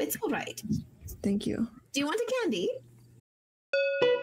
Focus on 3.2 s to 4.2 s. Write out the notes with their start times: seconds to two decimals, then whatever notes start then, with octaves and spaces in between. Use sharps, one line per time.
3.73 C#5
4.02 B4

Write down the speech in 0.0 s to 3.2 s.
It's all right. Thank you. Do you want a candy?